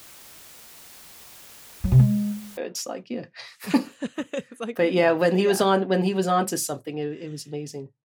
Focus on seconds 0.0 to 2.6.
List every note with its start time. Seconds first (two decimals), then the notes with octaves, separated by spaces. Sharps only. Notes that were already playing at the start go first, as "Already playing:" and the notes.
1.84 F#3
1.92 C3
1.99 G#3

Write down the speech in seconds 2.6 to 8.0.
It's like, yeah. It's like, But yeah, when he was on when he was on to something, it, it was amazing.